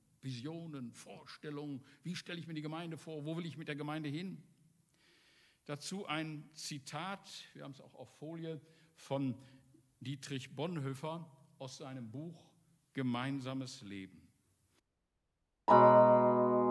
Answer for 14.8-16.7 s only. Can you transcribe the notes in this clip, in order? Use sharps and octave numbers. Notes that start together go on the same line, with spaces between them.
B2 G#3 A#5 B5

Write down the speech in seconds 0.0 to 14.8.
Visionen, Vorstellungen. Wie stelle ich mir die Gemeinde vor? Wo will ich mit der Gemeinde hin? Dazu ein Zitat, wir haben es auch auf Folie, von Dietrich Bonhoeffer aus seinem Buch Gemeinsames Leben.